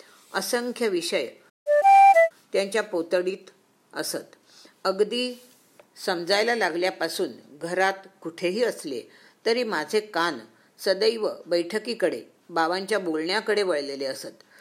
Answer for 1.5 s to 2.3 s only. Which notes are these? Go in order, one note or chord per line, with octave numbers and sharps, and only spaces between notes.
D5
G5
E5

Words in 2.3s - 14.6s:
त्यांच्या पोतडीत असत. अगदी समजायला लागल्यापासून घरात कुठेही असले तरी माझे कान सदैव बैठकीकडे बाबांच्या बोलण्याकडे वळलेले असत.